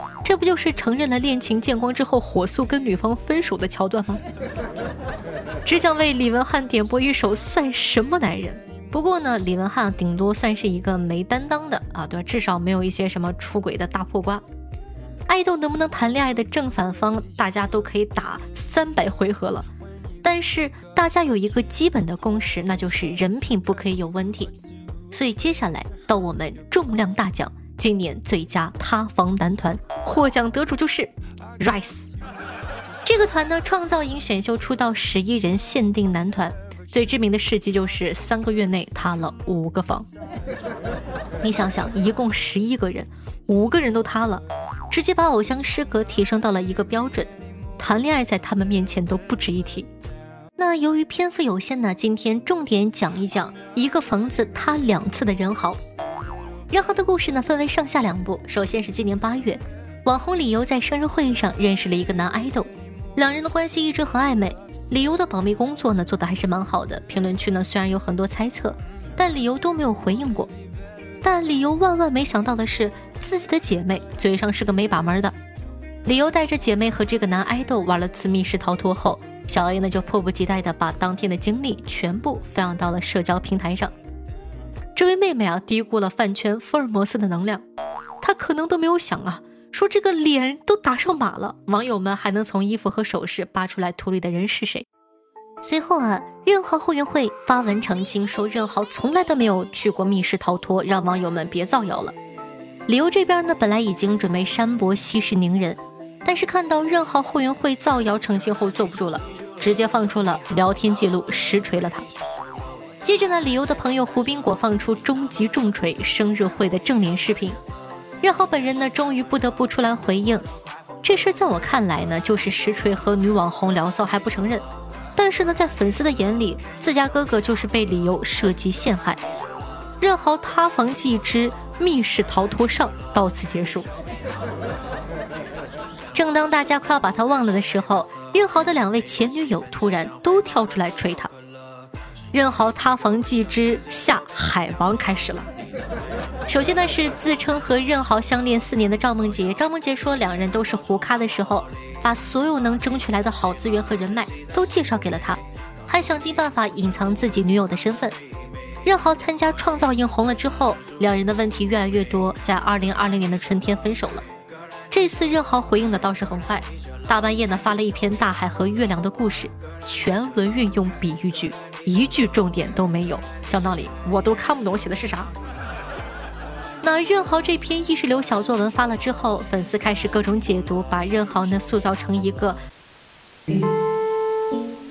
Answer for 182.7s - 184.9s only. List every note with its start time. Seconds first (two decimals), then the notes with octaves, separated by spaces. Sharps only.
183.48 D#3 F#3 G3
183.63 A4 C6
184.51 A#3 C#4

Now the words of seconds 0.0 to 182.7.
这不就是承认了恋情见光之后火速跟女方分手的桥段吗？只想为李文翰点播一首《算什么男人》。不过呢，李文翰顶多算是一个没担当的啊，对吧？至少没有一些什么出轨的大破瓜。爱豆能不能谈恋爱的正反方，大家都可以打三百回合了。但是大家有一个基本的共识，那就是人品不可以有问题。所以接下来到我们重量大奖，今年最佳塌房男团获奖得主就是 Rise。这个团呢，创造营选秀出道十一人限定男团。最知名的事迹就是三个月内塌了五个房。你想想，一共十一个人，五个人都塌了，直接把偶像失格提升到了一个标准，谈恋爱在他们面前都不值一提。那由于篇幅有限呢，今天重点讲一讲一个房子塌两次的人豪。人豪的故事呢，分为上下两部。首先是今年八月，网红李由在生日会上认识了一个男爱豆，两人的关系一直很暧昧。理由的保密工作呢做的还是蛮好的，评论区呢虽然有很多猜测，但理由都没有回应过。但理由万万没想到的是，自己的姐妹嘴上是个没把门的。理由带着姐妹和这个男爱豆玩了次密室逃脱后，小 A 呢就迫不及待的把当天的经历全部分享到了社交平台上。这位妹妹啊低估了饭圈福尔摩斯的能量，她可能都没有想啊。说这个脸都打上码了，网友们还能从衣服和首饰扒出来图里的人是谁？随后啊，任豪后援会发文澄清说，任豪从来都没有去过密室逃脱，让网友们别造谣了。理由这边呢，本来已经准备山伯息事宁人，但是看到任豪后援会造谣成型后，坐不住了，直接放出了聊天记录，实锤了他。接着呢，理由的朋友胡宾果放出终极重锤生日会的正脸视频。任豪本人呢，终于不得不出来回应，这事在我看来呢，就是实锤和女网红聊骚还不承认，但是呢，在粉丝的眼里，自家哥哥就是被理由设计陷害。任豪塌房记之，密室逃脱上到此结束。正当大家快要把他忘了的时候，任豪的两位前女友突然都跳出来锤他。任豪塌房记之下海王开始了。首先呢，是自称和任豪相恋四年的赵梦洁。赵梦洁说，两人都是胡咖的时候，把所有能争取来的好资源和人脉都介绍给了他，还想尽办法隐藏自己女友的身份。任豪参加创造营红了之后，两人的问题越来越多，在二零二零年的春天分手了。这次任豪回应的倒是很快，大半夜呢发了一篇大海和月亮的故事，全文运用比喻句，一句重点都没有。讲道理，我都看不懂写的是啥。那任豪这篇意识流小作文发了之后，粉丝开始各种解读，把任豪呢塑造成一个